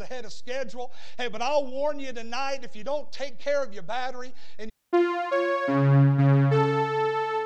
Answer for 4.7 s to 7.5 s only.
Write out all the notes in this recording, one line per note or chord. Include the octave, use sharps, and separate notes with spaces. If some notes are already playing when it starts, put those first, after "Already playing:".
F4
C#5
C#3
C#3
A4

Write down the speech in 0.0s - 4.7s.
ahead of schedule. Hey, but I'll warn you tonight if you don't take care of your battery and